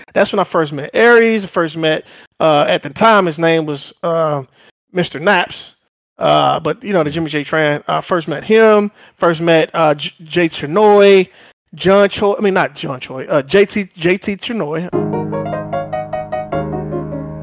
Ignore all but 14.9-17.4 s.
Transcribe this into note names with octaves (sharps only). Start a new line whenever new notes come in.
A#1 G#2 D#3 G#3 F4 G#4
F#4 A#4
A#4 C#5
F5
C5 D#5
C#5 F5
D#5 F#5
D#5 F#5
D#5 F#5
D#2 D#3 G#3 C#5 F5
D#4 F#4
C#4 F4
C#4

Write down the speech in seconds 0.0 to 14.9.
That's when I first met Aris. First met uh, at the time his name was uh, Mr. Naps. Uh, but you know the Jimmy J Tran. Uh, first met him. First met uh, J- Jay Chinoy, John Choi. I mean not John Choi. Uh, JT JT Chinoy.